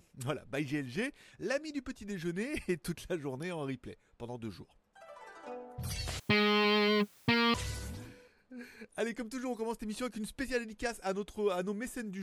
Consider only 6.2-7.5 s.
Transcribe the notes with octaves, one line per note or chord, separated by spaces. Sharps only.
G#3
A#3